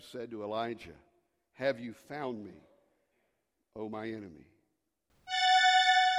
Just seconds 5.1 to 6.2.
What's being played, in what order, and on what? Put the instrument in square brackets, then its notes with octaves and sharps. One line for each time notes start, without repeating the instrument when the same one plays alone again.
[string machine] F#5 A6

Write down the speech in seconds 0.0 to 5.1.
said to Elijah, Have you found me, O my enemy?